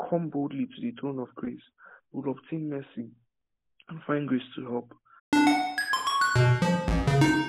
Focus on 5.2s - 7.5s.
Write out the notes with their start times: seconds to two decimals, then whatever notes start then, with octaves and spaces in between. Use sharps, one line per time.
5.33 D4
5.47 F#5
5.78 G#6
5.93 C6
6.07 C#6
6.21 F#6
6.36 B2
6.62 F3
6.88 A1
7.07 C#3
7.21 D#4